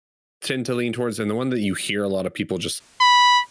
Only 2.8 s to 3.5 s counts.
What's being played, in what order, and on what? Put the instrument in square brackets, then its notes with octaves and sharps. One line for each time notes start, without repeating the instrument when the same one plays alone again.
[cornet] B5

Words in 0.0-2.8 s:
tend to lean towards and the one that you hear a lot of people just